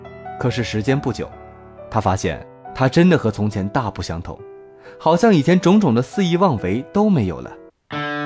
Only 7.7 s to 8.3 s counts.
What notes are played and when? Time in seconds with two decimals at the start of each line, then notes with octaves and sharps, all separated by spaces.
7.92 D3